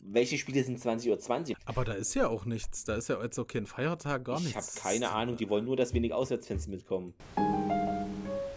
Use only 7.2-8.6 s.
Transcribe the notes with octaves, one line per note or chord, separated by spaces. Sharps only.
G2 D#3 G#3 G#5
G5
F5
F5
C#5